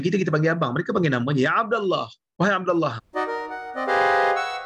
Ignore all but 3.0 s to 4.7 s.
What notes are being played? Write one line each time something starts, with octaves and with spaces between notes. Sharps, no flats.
D#4 F#4 D5 D#5
A#4
F#5
C4 D5 D#5
G4 G#4 B4 C5 D#5 F5
F#5 C#6 E6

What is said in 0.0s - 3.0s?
kita kita panggil abang mereka panggil nama dia ya Abdullah. Wahai Abdullah